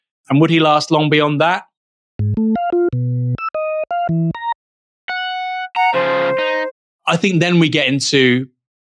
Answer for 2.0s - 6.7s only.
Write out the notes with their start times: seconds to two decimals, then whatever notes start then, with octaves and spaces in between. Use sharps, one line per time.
2.19 G#2
2.37 A3
2.56 F5
2.72 F4
2.93 B2
3.38 E6
3.55 D#5
3.91 F5
4.09 E3
4.35 A#5
5.09 F#5
5.76 F#5 A#5
5.94 C#3 F3 C5
6.38 D#4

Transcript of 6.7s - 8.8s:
I think then we get into